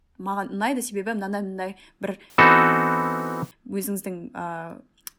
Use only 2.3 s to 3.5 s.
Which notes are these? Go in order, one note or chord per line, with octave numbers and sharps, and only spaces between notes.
E3 B3 C4 D#4 F#4 A4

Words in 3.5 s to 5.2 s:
өзіңіздің ә,